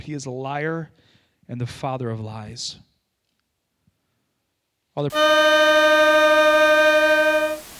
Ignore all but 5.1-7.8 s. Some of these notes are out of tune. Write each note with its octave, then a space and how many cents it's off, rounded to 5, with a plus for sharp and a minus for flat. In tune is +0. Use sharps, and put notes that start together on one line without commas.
D#4 +0 D#5 -35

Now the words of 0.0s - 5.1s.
he is a liar and the father of lies. Other